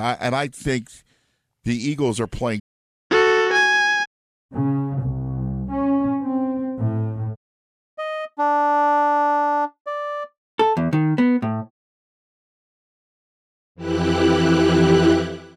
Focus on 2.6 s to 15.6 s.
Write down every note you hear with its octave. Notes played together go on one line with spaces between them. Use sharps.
F#4 A4
G#5
C#3
C2
C#4
C4
A2
D#5
D4
D5
A4
E2
D#3
B3
A2
F2 E3 E4 G4 F#6